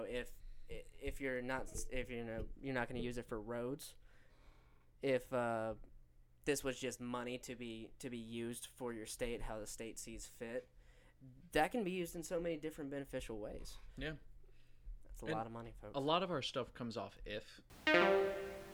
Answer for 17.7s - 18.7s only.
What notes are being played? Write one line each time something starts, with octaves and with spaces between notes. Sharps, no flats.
D#4
F3
G3